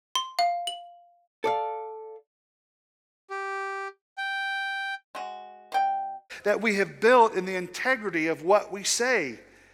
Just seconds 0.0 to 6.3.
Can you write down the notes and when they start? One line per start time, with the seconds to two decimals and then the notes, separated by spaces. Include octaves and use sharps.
0.15 C6
0.39 F5
0.67 F#7
1.44 A4 D5 F5
3.30 G4
4.18 G5
5.15 G#3 F#4
5.72 B2 G5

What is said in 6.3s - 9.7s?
that we have built in the integrity of what we say.